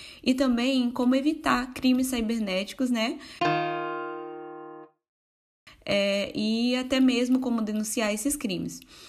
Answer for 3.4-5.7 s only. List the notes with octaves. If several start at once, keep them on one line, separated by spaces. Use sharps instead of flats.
D#3 F4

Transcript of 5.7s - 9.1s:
É, e até mesmo como denunciar esses crimes.